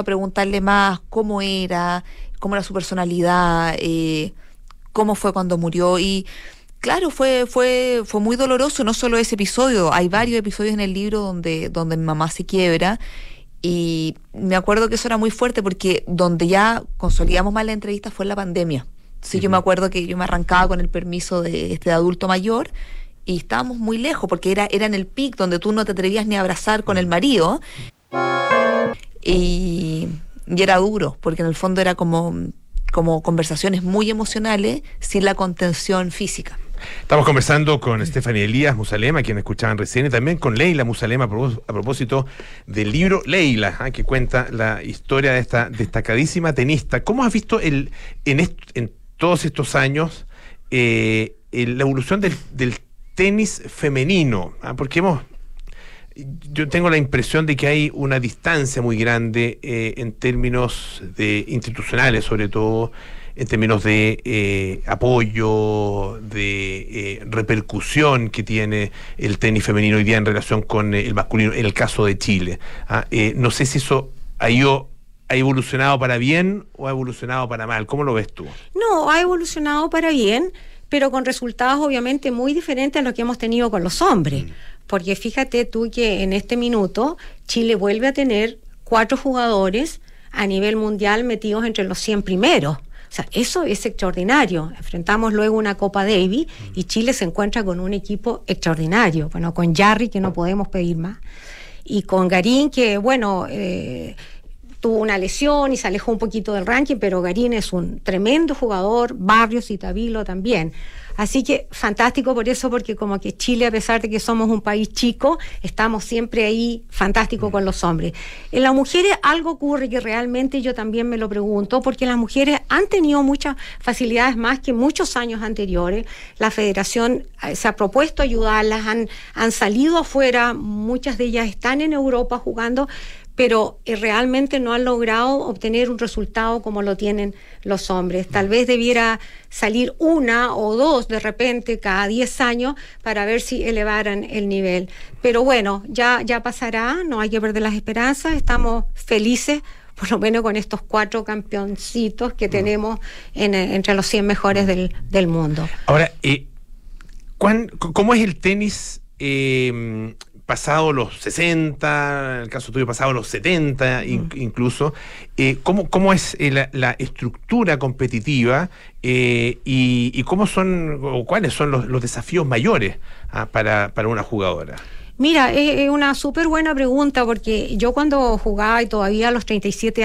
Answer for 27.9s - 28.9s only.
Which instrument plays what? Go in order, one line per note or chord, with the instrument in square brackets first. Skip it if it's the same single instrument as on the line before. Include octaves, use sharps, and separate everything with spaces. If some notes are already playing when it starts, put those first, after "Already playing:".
[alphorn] C3 [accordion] C4 F4 [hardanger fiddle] C#5 G#5
[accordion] A3 D5 [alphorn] A#3 [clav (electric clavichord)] C5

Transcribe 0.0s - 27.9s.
a preguntarle más cómo era, cómo era su personalidad, eh, cómo fue cuando murió. Y claro, fue, fue, fue muy doloroso, no solo ese episodio, hay varios episodios en el libro donde, donde mi mamá se quiebra. Y me acuerdo que eso era muy fuerte porque donde ya consolidamos más la entrevista fue en la pandemia Sí, yo me acuerdo que yo me arrancaba con el permiso de este adulto mayor y estábamos muy lejos porque era, era en el pic donde tú no te atrevías ni a abrazar con el marido